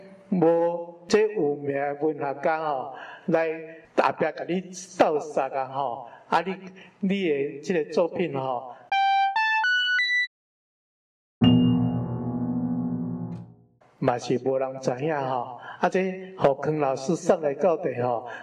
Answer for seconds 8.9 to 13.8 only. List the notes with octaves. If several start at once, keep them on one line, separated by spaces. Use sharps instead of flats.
G5
A5
F#6
B6
A#1 E2 B2 A#3 F7